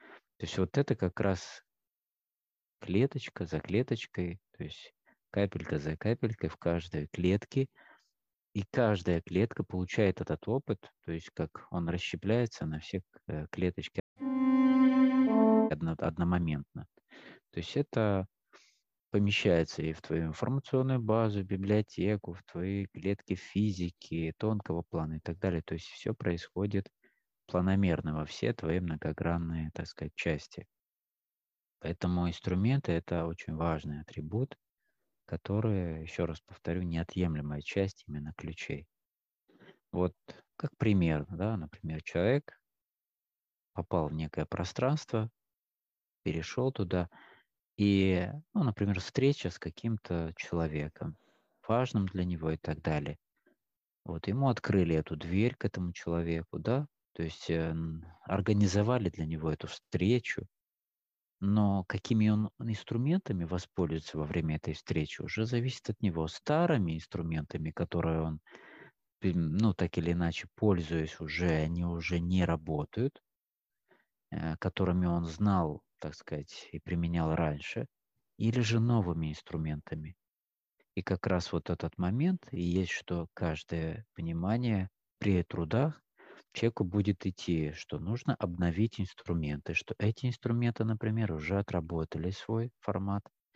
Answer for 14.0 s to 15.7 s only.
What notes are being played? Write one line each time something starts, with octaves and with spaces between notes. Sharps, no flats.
C4 C#4
A3